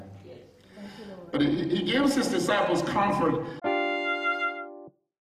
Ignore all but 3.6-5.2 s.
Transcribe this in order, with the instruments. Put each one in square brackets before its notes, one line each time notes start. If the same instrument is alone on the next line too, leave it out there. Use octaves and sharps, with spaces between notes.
[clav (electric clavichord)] D4 F4 G4 [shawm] F5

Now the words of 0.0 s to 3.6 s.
Thank. But he he gives his disciples comfort